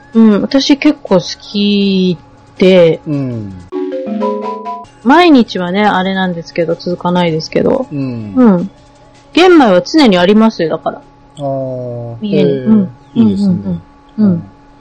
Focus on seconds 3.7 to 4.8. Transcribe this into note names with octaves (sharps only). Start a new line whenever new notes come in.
C#4 D4 F#4
C5
G#3 A#3
G#4 C5 D5 A#5 B5
A4 E5 F#5 A#5 B5
F5 B5